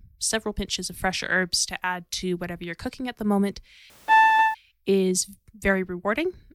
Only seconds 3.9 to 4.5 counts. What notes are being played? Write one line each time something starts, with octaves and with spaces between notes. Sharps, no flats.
A5